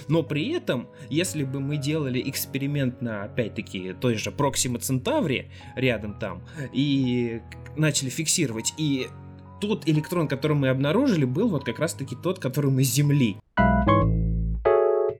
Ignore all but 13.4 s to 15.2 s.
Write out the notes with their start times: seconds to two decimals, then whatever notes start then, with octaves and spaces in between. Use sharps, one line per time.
13.57 B1 G#3 E5 F5 B5 F#6
13.87 G#2 E3 C#5 C6 C#6
14.01 A1
14.65 F#4 G#4 A4 C#5 E5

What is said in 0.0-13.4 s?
Но при этом, если бы мы делали эксперимент на, опять-таки, той же Proxima Centauri рядом там, и начали фиксировать, и тот электрон, который мы обнаружили, был вот как раз-таки тот, который мы Земли.